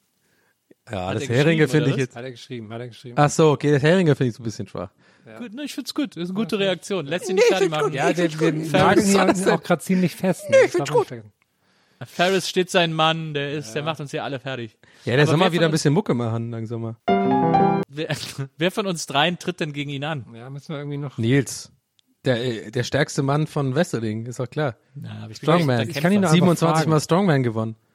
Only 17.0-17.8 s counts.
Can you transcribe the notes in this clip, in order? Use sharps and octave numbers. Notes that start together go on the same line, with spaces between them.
G3 F5
C3
G#5
E3
G5
G3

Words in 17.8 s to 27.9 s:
Wer, wer von uns dreien tritt denn gegen ihn an? Ja, müssen wir irgendwie noch. Nils. Der, äh, der stärkste Mann von Wrestling, ist doch klar. Aber ich Strongman. der Ich kann ihn noch einfach 27 fragen. Mal Strongman gewonnen.